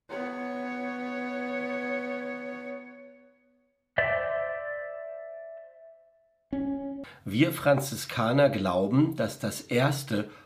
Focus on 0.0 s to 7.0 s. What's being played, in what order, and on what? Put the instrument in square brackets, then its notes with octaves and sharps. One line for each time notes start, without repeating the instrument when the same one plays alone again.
[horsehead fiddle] B3 C#5
[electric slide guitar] C5 D5 E5
[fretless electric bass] C#4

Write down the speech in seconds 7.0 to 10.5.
Wir Franziskaner glauben, dass das erste